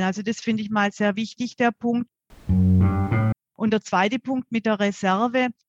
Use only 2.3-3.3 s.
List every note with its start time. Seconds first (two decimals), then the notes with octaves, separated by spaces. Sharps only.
2.49 F#2
2.80 G2
3.11 A2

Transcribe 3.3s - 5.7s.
Und der zweite Punkt mit der Reserve.